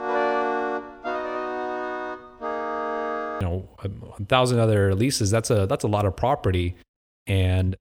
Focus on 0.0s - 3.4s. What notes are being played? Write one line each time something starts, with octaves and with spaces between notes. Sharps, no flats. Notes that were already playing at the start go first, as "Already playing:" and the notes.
Already playing: A#3 D4 F#4
B4
D5
B3 D#4 F#4 F5
D#5
D5
D#5
A#3 D#4 G#4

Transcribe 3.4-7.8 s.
know, a, thousand other leases. That's a that's a lot of property, and